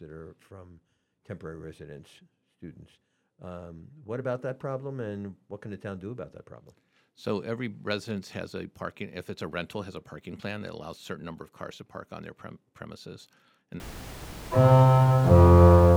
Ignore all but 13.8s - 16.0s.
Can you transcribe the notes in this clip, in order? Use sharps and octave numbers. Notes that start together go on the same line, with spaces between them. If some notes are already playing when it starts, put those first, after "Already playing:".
C3
F2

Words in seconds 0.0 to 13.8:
that are from temporary residents, students. Um, what about that problem, and what can the town do about that problem? So every residence has a parking. If it's a rental, has a parking plan that allows a certain number of cars to park on their prem- premises, and